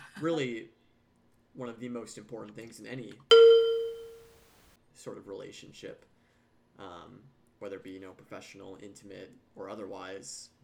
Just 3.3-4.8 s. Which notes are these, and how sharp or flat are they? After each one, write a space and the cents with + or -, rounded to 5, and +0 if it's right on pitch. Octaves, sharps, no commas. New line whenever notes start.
A#4 -30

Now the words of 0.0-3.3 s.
really one of the most important things in any